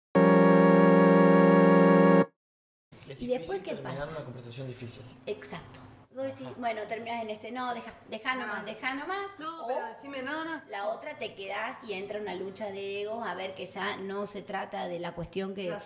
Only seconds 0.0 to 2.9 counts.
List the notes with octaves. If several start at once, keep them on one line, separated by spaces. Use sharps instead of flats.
F3 G3 C#4 A#4 C#5